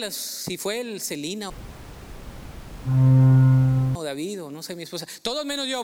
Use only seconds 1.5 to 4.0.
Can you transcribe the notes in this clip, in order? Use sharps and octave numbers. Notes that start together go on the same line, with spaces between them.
C3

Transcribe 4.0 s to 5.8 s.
o David o no sé mi esposa, todos menos yo